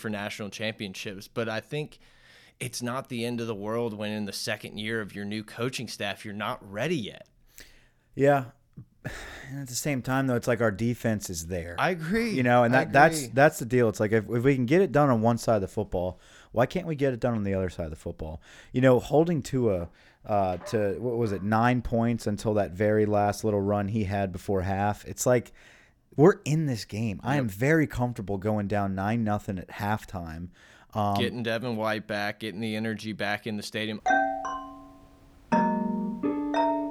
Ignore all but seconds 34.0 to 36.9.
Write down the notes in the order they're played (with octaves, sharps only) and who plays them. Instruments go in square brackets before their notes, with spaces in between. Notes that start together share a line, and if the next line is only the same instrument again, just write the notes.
[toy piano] C#4 E5 F#5
C6
[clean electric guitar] F#3 G#3 A#3 [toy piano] D#5 A#5
[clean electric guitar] D4 G#4 A4
[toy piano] E5 A#5